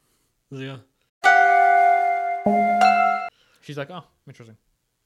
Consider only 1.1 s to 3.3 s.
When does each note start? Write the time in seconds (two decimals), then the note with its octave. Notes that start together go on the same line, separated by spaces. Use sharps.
1.24 G4 F5 F#5
2.46 G#3 F5
2.81 F#5 E6 F6